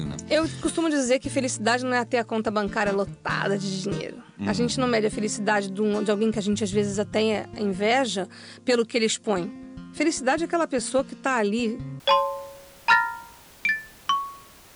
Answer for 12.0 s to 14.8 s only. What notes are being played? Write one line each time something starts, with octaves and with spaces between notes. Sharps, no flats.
C#5 A5 C6
A#5 B5 F6 A6 A#6
A6 D7
C#6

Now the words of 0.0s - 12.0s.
Né? Eu costumo dizer que felicidade não é ter a conta bancária lotada de dinheiro. Uhum. A gente não mede a felicidade de, um, de alguém que a gente às vezes até inveja pelo que ele expõe. Felicidade é aquela pessoa que está ali